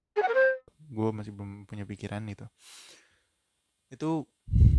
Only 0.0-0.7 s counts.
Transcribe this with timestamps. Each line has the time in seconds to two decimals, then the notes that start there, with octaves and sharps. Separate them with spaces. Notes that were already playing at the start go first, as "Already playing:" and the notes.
0.16 G#4
0.22 F#5
0.28 A#4
0.34 C5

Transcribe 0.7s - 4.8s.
gue masih belum punya pikiran itu itu